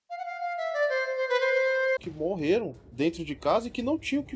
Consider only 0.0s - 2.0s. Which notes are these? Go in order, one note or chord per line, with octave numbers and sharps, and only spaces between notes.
F5
F#5
F5
F5
E5
D5
C5
C5
B4
C5